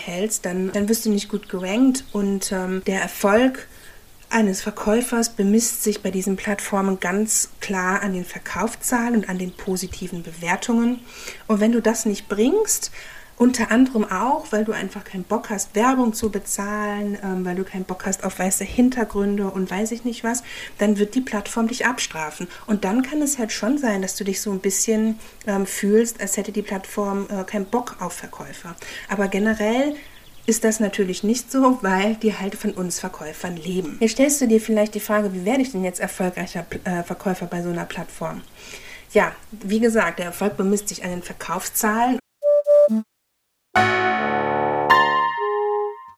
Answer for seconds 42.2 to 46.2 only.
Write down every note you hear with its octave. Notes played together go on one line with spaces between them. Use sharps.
D5
D5
A3
A1 F#4 F#5
D2
A#5 C6 A6
G#4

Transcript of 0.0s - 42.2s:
hältst, dann, dann wirst du nicht gut gerankt und ähm, der Erfolg eines Verkäufers bemisst sich bei diesen Plattformen ganz klar an den Verkaufszahlen und an den positiven Bewertungen. Und wenn du das nicht bringst, unter anderem auch, weil du einfach keinen Bock hast, Werbung zu bezahlen, ähm, weil du keinen Bock hast auf weiße Hintergründe und weiß ich nicht was, dann wird die Plattform dich abstrafen. Und dann kann es halt schon sein, dass du dich so ein bisschen ähm, fühlst, als hätte die Plattform äh, keinen Bock auf Verkäufer. Aber generell ist das natürlich nicht so, weil die halt von uns Verkäufern leben. Jetzt stellst du dir vielleicht die Frage, wie werde ich denn jetzt erfolgreicher äh, Verkäufer bei so einer Plattform? Ja, wie gesagt, der Erfolg bemisst sich an den Verkaufszahlen